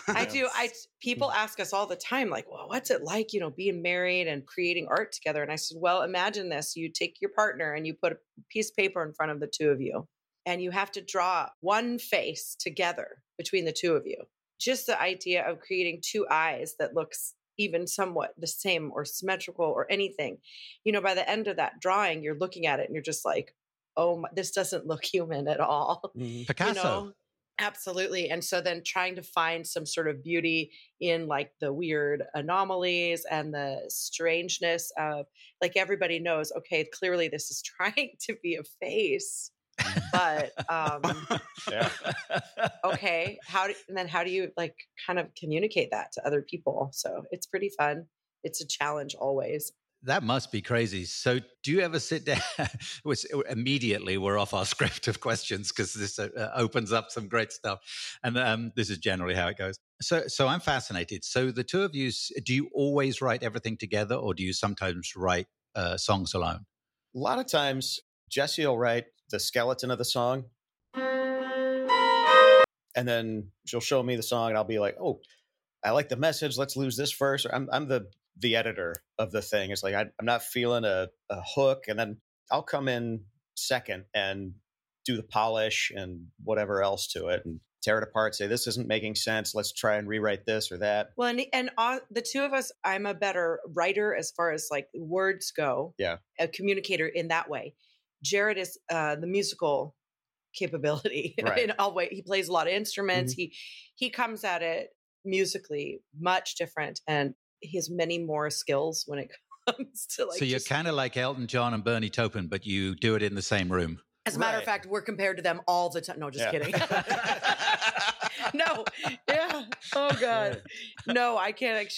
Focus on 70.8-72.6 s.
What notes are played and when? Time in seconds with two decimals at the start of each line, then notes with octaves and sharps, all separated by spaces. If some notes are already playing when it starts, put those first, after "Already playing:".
70.94 C4
71.37 C4
71.86 A#4 B5
72.25 C5 D#5